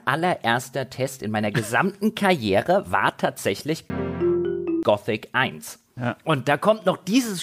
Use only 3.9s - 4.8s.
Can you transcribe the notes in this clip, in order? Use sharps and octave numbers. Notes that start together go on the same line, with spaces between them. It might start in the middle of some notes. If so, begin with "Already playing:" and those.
Already playing: F2 C3 E3 G3 A#3
G4
F4
G4
E4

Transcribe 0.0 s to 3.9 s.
allererster Test in meiner gesamten Karriere war tatsächlich